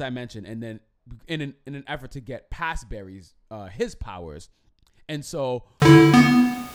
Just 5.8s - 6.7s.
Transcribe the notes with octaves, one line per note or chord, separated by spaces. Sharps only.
D3 E4
B3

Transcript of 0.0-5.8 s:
I mentioned, and then in an in an effort to get past Barry's uh, his powers. And so